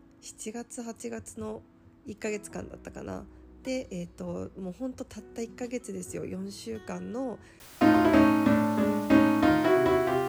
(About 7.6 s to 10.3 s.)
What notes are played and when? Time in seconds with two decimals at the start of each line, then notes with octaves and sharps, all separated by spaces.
7.81 A2 D#4 F4
7.94 F4
8.04 E4
8.13 A2 C#4 D#4
8.46 A2 D4
8.77 G#3 D4
9.10 A2 C#4 D#4
9.42 D#3 D#4 F4
9.64 E4 F#4
9.75 C3
9.86 E4 F#4
10.07 C3 F4 G4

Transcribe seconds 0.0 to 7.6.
7月8月の 1ヶ月間だったかな。で、えーと、もうほんとたった1ヶ月ですよ。4週間の